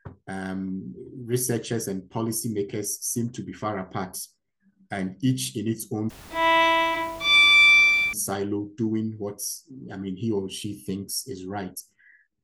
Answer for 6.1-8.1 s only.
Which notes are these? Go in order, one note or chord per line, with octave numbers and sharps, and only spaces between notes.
E4
D6